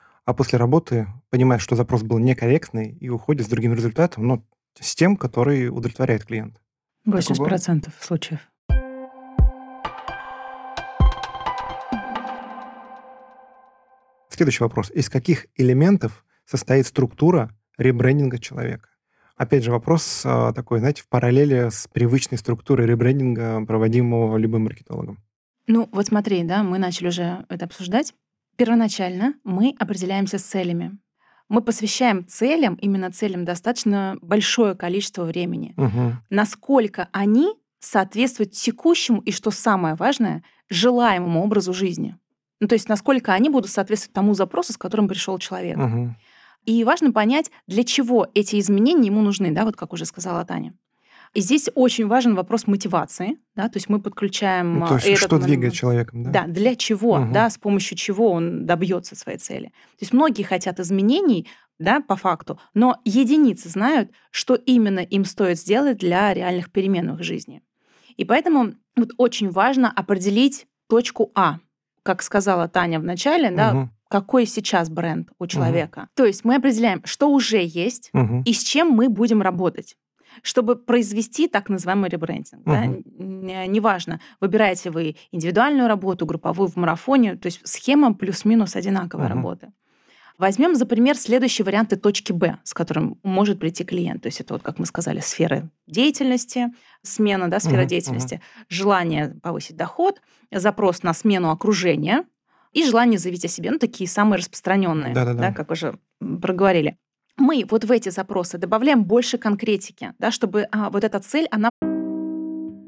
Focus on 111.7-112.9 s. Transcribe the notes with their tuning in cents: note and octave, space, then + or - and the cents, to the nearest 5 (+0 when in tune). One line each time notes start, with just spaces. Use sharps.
G3 +5 C4 -5 D#4 +40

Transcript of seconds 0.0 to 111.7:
а после работы понимает, что запрос был некорректный и уходит с другим результатом, но с тем, который удовлетворяет клиента. 80% случаев. Следующий вопрос. Из каких элементов состоит структура ребрендинга человека? Опять же, вопрос а, такой, знаете, в параллели с привычной структурой ребрендинга, проводимого любым маркетологом. Ну, вот смотри, да, мы начали уже это обсуждать. Первоначально мы определяемся с целями мы посвящаем целям, именно целям, достаточно большое количество времени. Угу. Насколько они соответствуют текущему и, что самое важное, желаемому образу жизни. Ну, то есть насколько они будут соответствовать тому запросу, с которым пришел человек. Угу. И важно понять, для чего эти изменения ему нужны, да, вот как уже сказала Таня. И здесь очень важен вопрос мотивации, да, то есть мы подключаем... Ну, то есть этот что момент, двигает человеком, да? Да, для чего, угу. да, с помощью чего он добьется своей цели. То есть многие хотят изменений, да, по факту, но единицы знают, что именно им стоит сделать для реальных перемен в их жизни. И поэтому вот очень важно определить точку А, как сказала Таня в начале, да, угу какой сейчас бренд у человека. Угу. То есть мы определяем, что уже есть угу. и с чем мы будем работать чтобы произвести так называемый ребрендинг. Угу. Да? Неважно, выбираете вы индивидуальную работу, групповую в марафоне, то есть схема плюс-минус одинаковая угу. работы. Возьмем за пример следующие варианты точки Б, с которым может прийти клиент. То есть это вот, как мы сказали, сферы деятельности, смена, да, сфера uh деятельности, uh желание повысить доход, запрос на смену окружения и желание заявить о себе. Ну, такие самые распространенные, да, как уже проговорили мы вот в эти запросы добавляем больше конкретики, да, чтобы а, вот эта цель, она